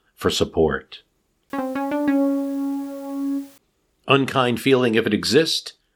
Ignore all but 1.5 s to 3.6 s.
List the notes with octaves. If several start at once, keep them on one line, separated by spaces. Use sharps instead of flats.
C#4
C4
C#4
D4
C#4